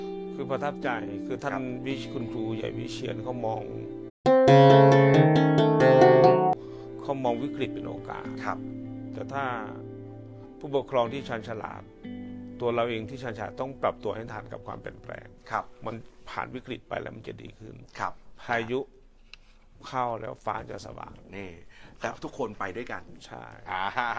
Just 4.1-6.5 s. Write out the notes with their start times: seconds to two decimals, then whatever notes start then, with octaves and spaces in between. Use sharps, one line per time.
4.26 C4
4.48 C#3
4.70 A3
4.92 A4
5.14 D#3
5.36 C#4
5.58 A3
5.80 C3
6.01 F#4
6.24 F#3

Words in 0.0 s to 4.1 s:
คือประทับใจคือท่าครันบวิชคุณครูใหญ่วิเชียนเขามอง